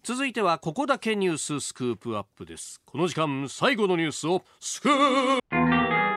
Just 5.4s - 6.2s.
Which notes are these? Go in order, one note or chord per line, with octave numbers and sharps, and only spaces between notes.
E2 F4
A#3
G4
E3
G3 G#4